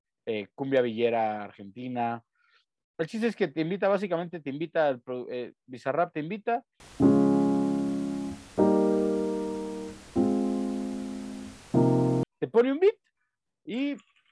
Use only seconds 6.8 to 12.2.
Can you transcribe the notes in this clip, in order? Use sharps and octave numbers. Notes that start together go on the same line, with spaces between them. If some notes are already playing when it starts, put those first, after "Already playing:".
C#3 F3 G#3 C#4
G3 A#3 D#4 G4 A#4
G#3 C4 F4
C3 F3 A#3 D#4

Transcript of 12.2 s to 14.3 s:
te pone un beat y